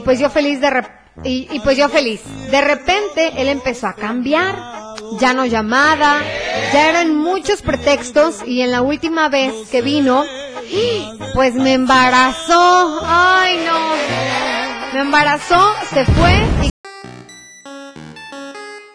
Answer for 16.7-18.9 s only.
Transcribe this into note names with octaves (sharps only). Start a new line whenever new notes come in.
G4
B1
B6
C#4
D#2
A5
C#4
G#4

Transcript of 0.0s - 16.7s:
pues yo feliz de rep- y, y pues yo feliz. De repente él empezó a cambiar, ya no llamaba, ya eran muchos pretextos y en la última vez que vino, pues me embarazó. Ay, no. Me embarazó, se fue y